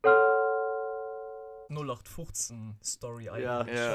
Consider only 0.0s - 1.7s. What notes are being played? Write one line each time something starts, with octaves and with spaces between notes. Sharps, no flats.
A4 C#5 F#5 C6 F6